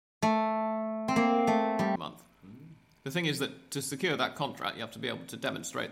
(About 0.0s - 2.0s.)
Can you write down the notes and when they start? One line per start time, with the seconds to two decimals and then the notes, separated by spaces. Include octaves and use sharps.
0.22 A3
1.08 C4
1.16 A#3
1.47 A3
1.79 G3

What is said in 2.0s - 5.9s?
month. Mm. The thing is that to secure that contract, you have to be able to demonstrate